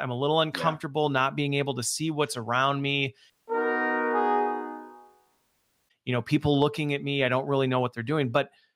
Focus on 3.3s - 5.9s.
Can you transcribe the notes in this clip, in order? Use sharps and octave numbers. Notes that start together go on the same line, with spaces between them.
B3 D#4 F#4 A#4
G#4